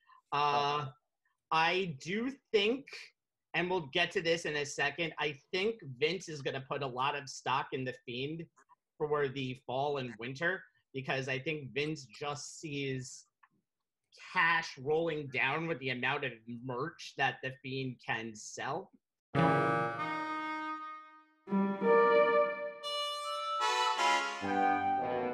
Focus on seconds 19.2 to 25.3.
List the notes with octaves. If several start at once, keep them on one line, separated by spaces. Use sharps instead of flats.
A#2 C#3 E3
D#4
G3
A#4 D5
D5
E6
F#4 A4 B4
G#3 C#4 F4 B5
G2 B3 G5
A1 D#2 B2